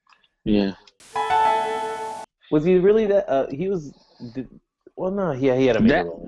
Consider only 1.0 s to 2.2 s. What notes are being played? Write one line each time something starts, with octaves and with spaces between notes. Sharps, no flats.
A4 G#5 B5
F#5 A5
E5 G#5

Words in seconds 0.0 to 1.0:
Yeah.